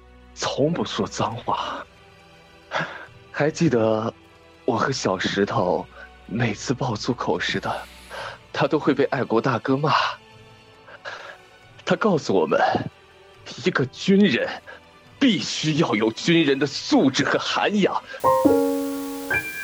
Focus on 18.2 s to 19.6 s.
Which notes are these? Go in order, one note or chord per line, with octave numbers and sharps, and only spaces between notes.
C5 A#5 C6
C#4 A#4
G6 G#6 D7